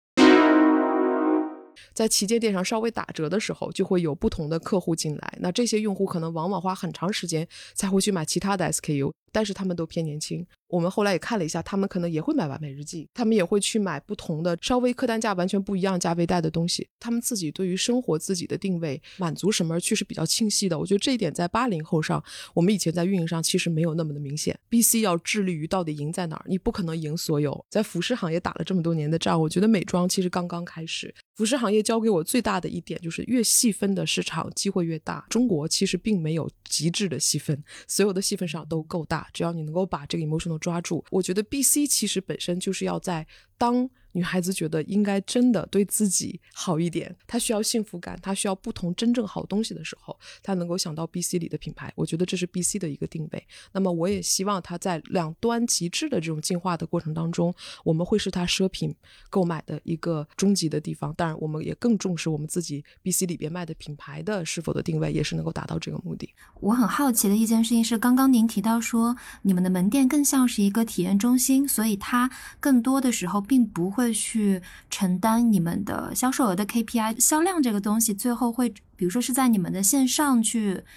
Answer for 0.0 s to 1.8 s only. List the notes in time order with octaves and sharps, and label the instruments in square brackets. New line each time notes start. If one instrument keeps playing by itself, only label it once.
[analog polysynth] C4 D#4 E4 F#4 A#4